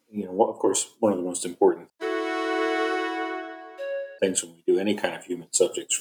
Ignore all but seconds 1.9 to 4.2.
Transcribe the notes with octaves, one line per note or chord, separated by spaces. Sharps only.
E4 F#4 A4
C#5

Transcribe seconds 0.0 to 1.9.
you know of course one of the most important